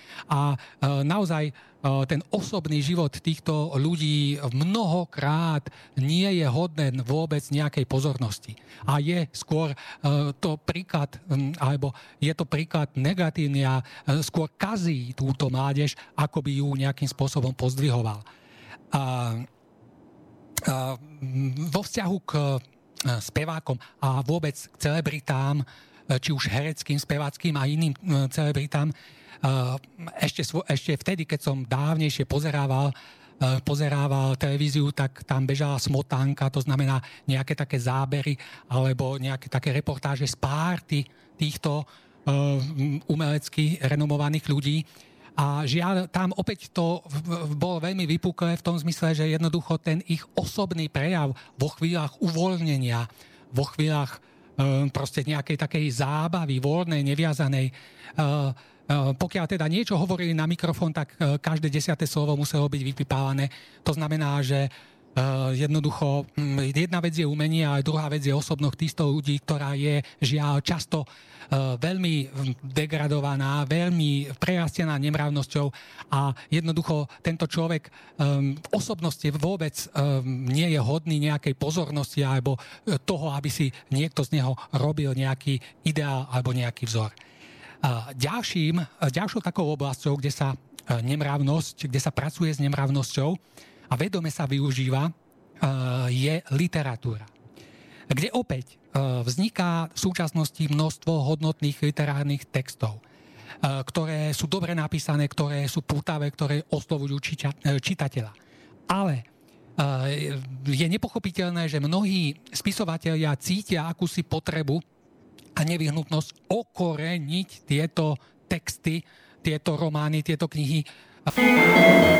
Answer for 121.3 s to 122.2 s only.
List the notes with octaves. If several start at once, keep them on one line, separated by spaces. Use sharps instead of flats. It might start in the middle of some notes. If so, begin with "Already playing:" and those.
A3 B3 G#5 C7
E2 F3 D#4 A4 A5
F#3 A#3 C#4 E5
F2 D#5